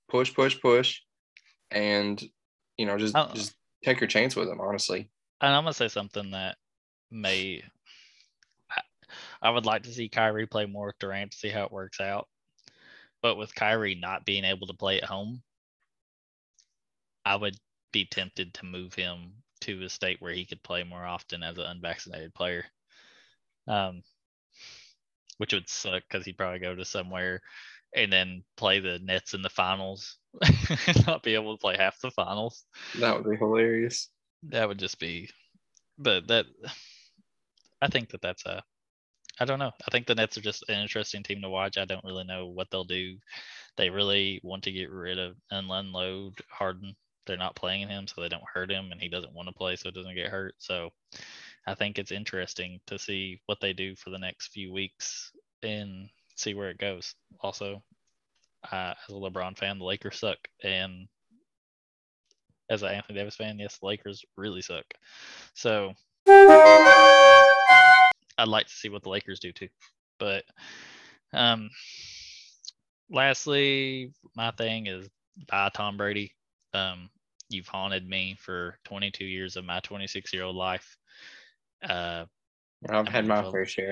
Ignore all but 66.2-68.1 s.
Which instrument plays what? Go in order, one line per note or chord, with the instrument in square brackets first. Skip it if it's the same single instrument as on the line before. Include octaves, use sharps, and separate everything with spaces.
[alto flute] G4
D#4
[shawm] C5
[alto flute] C#5 [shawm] G5
[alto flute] F#5 [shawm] C6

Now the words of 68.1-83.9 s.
I'd like to see what the Lakers do too. But um, lastly, my thing is bye Tom Brady. Um, you've haunted me for 22 years of my 26 year old life. Uh, I've had my fair share